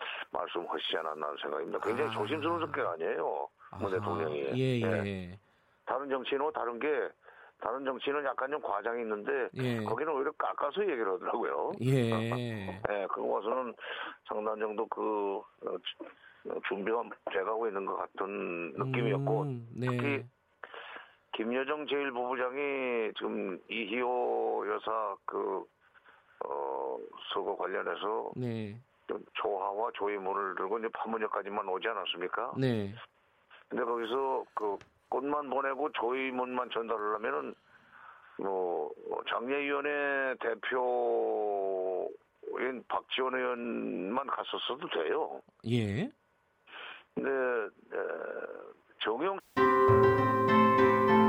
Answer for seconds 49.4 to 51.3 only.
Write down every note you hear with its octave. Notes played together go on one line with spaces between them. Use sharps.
C4 G4 B4
A2
G4
C4
A3 A4 C5
C4 G4 B4
A3 F4 A4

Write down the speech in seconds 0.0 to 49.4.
말씀하시지 않았나 하는 생각입니다. 굉장히 아. 조심스러운 성격 아니에요. 문 대통령이. 예, 예. 네. 다른 정치인하고 다른 게 다른 정치인은 약간 좀 과장이 있는데 예. 거기는 오히려 깎아서 얘기를 하더라고요. 예. 네, 그거 와서는 상당 정도 그 어, 준비가 돼가고 있는 것 같은 느낌이었고 음, 네. 특히 김여정 제1부부장이 지금 이희호 여사 그, 어, 서거 관련해서. 네. 좀 조화와 조의문을 들고 이제 판문점까지만 오지 않았습니까? 네. 근데 거기서 그 꽃만 보내고 조의문만 전달하려면은 뭐 장례위원회 대표인 박지원 의원만 갔었어도 돼요. 예. 근데 에, 정용